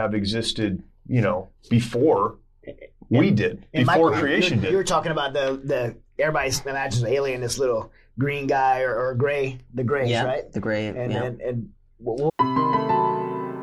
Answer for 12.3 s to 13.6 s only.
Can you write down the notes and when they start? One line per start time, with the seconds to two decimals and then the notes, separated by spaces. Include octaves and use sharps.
12.39 C3 B5
12.56 D#3 C6
12.73 A3 B5
12.89 F#3 A5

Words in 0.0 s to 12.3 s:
have existed, you know, before we did, And before Michael, creation you, did. You were talking about the the everybody imagines the alien, this little green guy or, or gray, the grays, yeah, right? the gray. And, yeah. and and what what